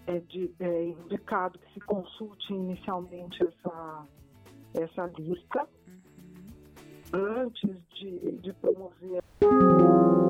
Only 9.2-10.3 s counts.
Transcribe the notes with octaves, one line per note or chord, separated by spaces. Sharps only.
G#4
C4
F#3
E3
F4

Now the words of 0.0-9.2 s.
é, de, é indicado que se consulte inicialmente essa, essa lista uhum. antes de, de promover